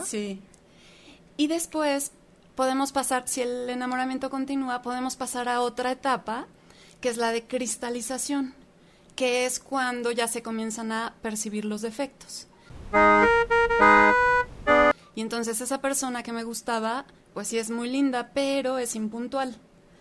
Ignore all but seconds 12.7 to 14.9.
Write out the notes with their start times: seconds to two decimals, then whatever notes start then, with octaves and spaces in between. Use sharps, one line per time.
12.93 G#3 D#4 G#4
13.22 A#4
13.50 A#4
13.69 A#4
13.79 G#3 D#4 G#4 B4
14.67 B3 D4 G#4 D5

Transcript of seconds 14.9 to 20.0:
Y entonces esa persona que me gustaba pues sí es muy linda, pero es impuntual.